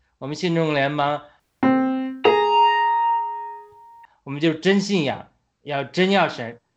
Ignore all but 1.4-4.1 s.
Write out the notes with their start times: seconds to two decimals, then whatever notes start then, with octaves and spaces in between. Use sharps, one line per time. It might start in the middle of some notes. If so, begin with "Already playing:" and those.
1.63 C4
2.25 G#4 A#5